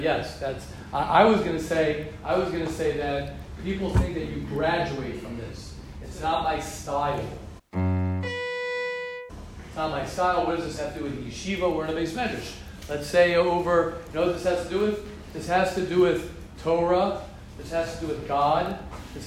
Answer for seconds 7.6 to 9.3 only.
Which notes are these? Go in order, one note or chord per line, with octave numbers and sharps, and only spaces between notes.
F#2
B4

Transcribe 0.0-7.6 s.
yes, that's, I, I was going to say, I was going to say that people think that you graduate from this. It's not my style